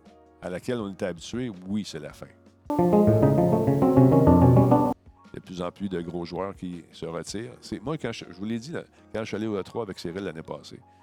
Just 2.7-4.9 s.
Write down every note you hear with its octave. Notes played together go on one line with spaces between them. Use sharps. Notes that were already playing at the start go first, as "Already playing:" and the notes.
Already playing: D4
F3
G#3
A2
C#3 D#4
F3
A3
C#3
F#3 C4
C3 C#4
D#3 C#4
F2 D4
B2 C#4
G3 C#4
B3 D4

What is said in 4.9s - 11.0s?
De plus en plus de gros joueurs qui se retirent. Moi, quand je, vous l'ai dit, quand je suis allé au E3 avec Cyril l'année passée,